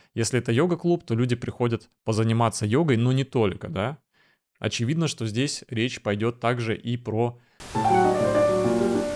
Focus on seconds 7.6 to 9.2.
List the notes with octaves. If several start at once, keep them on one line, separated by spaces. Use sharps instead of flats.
A2 A5
G5
F#3 F#5
D4 D#5
D5
A2 C5
D4 D5
F#3
A#2
G3
D4